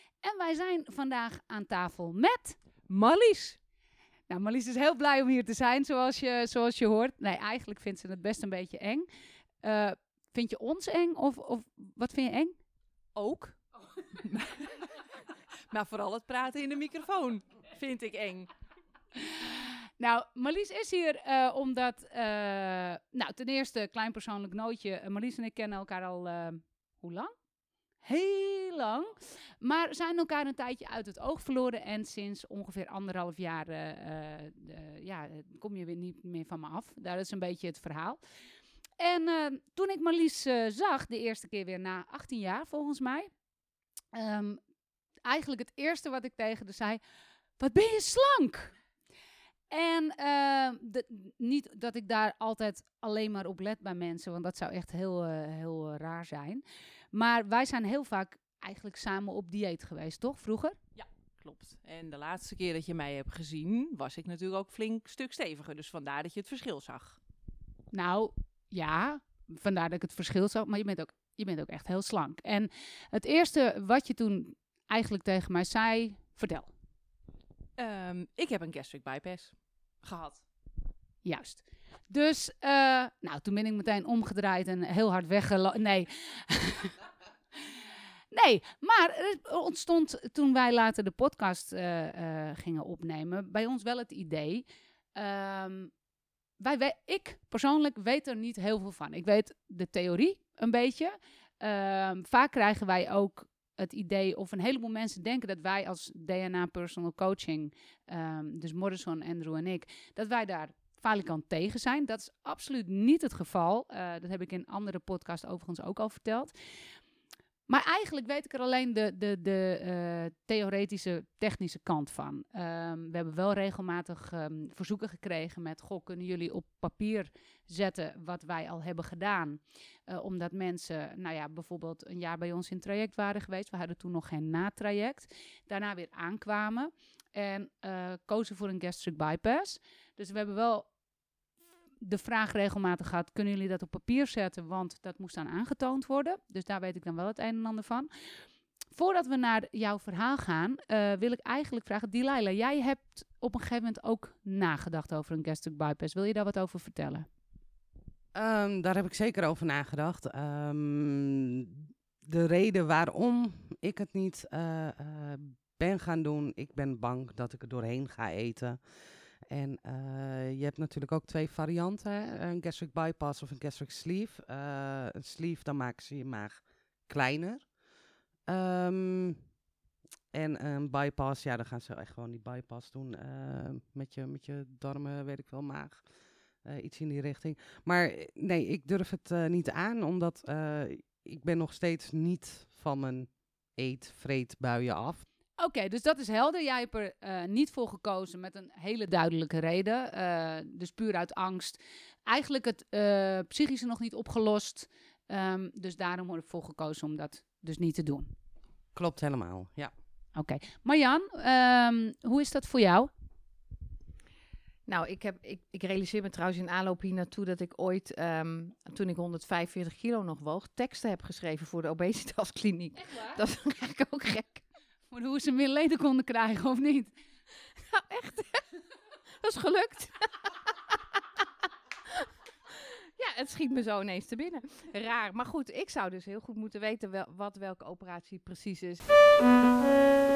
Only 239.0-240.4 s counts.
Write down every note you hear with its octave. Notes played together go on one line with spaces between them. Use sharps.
D5
B3
C#4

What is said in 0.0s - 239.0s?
En wij zijn vandaag aan tafel met... Mallies. Nou, Marlies is heel blij om hier te zijn, zoals je, zoals je hoort. Nee, eigenlijk vindt ze het best een beetje eng. Eh, vind je ons eng of, of wat vind je eng? Ook. maar vooral het praten in de microfoon vind ik eng. Nou, Marlies is hier eh, omdat, eh, nou, ten eerste, klein persoonlijk nootje. Marlies en ik kennen elkaar al, hoe lang? Heel lang. Maar zijn elkaar een tijdje uit het oog verloren. En sinds ongeveer anderhalf jaar, eh, eh, eh, ja, kom je weer niet meer van me af. Daar is een beetje het verhaal. En toen ik Marlies zag, de eerste keer weer na 18 jaar volgens mij. ehm, eigenlijk het eerste wat ik tegen haar zei, wat ben je slank? En eh, de- niet dat ik daar altijd alleen maar op let bij mensen, want dat zou echt heel, eh, heel eh, raar zijn. Maar wij zijn heel vaak eigenlijk samen op dieet geweest, toch? Vroeger? Klopt. En de laatste keer dat je mij hebt gezien, was ik natuurlijk ook flink stuk steviger. Dus vandaar dat je het verschil zag. Nou, ja, vandaar dat ik het verschil zag. Maar je bent ook, je bent ook echt heel slank. En het eerste wat je toen eigenlijk tegen mij zei, vertel. Ehm, ik heb een gastric bypass gehad. Juist. Dus, eh, nou, toen ben ik meteen omgedraaid en heel hard weggelopen. Nee. nee, maar er ontstond toen wij later de podcast eh, eh, gingen opnemen, bij ons wel het idee. ehm, wij, ik persoonlijk weet er niet heel veel van. Ik weet de theorie een beetje. Ehm, vaak krijgen wij ook het idee, of een heleboel mensen denken dat wij als DNA Personal Coaching, ehm, dus Morrison, Andrew en ik, dat wij daar falikant tegen zijn. Dat is absoluut niet het geval. Eh, dat heb ik in andere podcasts overigens ook al verteld. Maar eigenlijk weet ik er alleen de, de, de eh, theoretische, technische kant van. Ehm, we hebben wel regelmatig ehm, verzoeken gekregen met... Goh, kunnen jullie op papier zetten wat wij al hebben gedaan? Eh, omdat mensen, nou ja, bijvoorbeeld een jaar bij ons in traject waren geweest. We hadden toen nog geen natraject. Daarna weer aankwamen en eh, kozen voor een gastric bypass. Dus we hebben wel de vraag regelmatig gehad: kunnen jullie dat op papier zetten? Want dat moest dan aangetoond worden. Dus daar weet ik dan wel het een en ander van. Voordat we naar jouw verhaal gaan, eh, wil ik eigenlijk vragen: Delilah, jij hebt op een gegeven moment ook nagedacht over een gastric bypass. Wil je daar wat over vertellen? Ehm, daar heb ik zeker over nagedacht. Ehm, de reden waarom ik het niet eh, eh, ben gaan doen, ik ben bang dat ik er doorheen ga eten. En eh, je hebt natuurlijk ook twee varianten, een gastric bypass of een gastric sleeve. Eh, een sleeve, dan maken ze je maag kleiner. Ehm, en een bypass, ja, dan gaan ze echt gewoon die bypass doen eh, met, je, met je darmen, weet ik wel, maag. Iets in die richting. Maar nee, ik durf het niet aan, omdat ik ben nog steeds niet van mijn eet-vreet-buien af. Oké, dus dat is helder. Jij hebt er eh, niet voor gekozen met een hele duidelijke reden. Eh, dus puur uit angst. Eigenlijk het eh, psychische nog niet opgelost. Ehm, dus daarom wordt ervoor gekozen om dat dus niet te doen. Klopt helemaal, ja. Oké. Marjan, ehm, hoe is dat voor jou? Nou, ik, heb, ik, ik realiseer me trouwens in aanloop hier naartoe dat ik ooit, ehm, toen ik 145 kilo nog woog, teksten heb geschreven voor de obesitaskliniek. Dat is eigenlijk ook gek. Voor hoe ze meer leden konden krijgen of niet? Nou, echt. dat is gelukt. ja, het schiet me zo ineens te binnen. Raar. Maar goed, ik zou dus heel goed moeten weten wel, wat welke operatie precies is